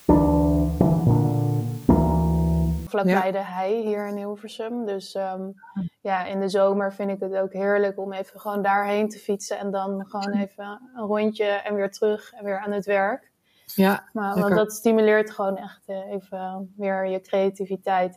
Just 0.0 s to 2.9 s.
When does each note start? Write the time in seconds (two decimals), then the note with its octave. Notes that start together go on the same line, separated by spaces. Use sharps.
0.09 D2 E3 D4
0.80 D3 E3
1.06 A#2 D3
1.89 D2 E3 A#3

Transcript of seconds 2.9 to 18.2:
vlakbij ja. de hei hier in Hilversum. Dus um, ja, in de zomer vind ik het ook heerlijk om even gewoon daarheen te fietsen. En dan gewoon even een rondje en weer terug en weer aan het werk. Ja, maar want dat stimuleert gewoon echt uh, even weer je creativiteit.